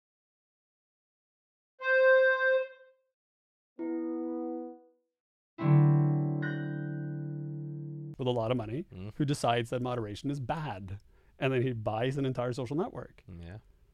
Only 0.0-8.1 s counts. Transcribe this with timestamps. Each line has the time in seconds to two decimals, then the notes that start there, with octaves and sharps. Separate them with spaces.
1.81 C5
3.79 B3 E4
5.58 D3 F#3 B3 C4 E4
6.42 F#6 G6 A#6